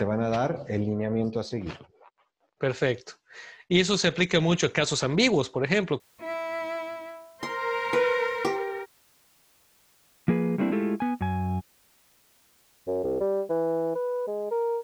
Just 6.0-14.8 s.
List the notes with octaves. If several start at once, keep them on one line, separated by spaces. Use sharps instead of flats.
E4
A#4 C5 C6
B4
G4
F3 A#3 G#4 B4
G3 A3 A#3 C4 D4 E4
G#3 A3 E4 F4 G4 A4
B3 G#5
F#2 G#5
F#2
C2
G3
E3
B4
G#3
A#4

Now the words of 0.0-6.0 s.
van a dar el lineamiento a seguir. Perfecto. Y eso se aplica mucho a casos ambiguos, por ejemplo,